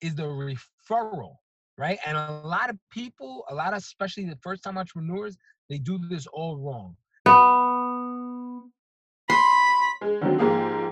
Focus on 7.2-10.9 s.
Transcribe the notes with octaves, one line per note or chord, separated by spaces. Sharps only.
B3
B5 C6
G#3
D3 D#3 F#3 C4
G#2 F3 A#3 G4 G#4